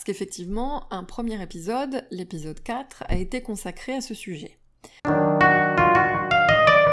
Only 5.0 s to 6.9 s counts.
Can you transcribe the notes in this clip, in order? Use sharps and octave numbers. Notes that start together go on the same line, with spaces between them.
D#3 F#3 D4
F#4
F4
F#4
F5
D#5
D5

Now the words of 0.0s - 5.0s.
qu'effectivement, un premier épisode, l'épisode 4, a été consacré à ce sujet.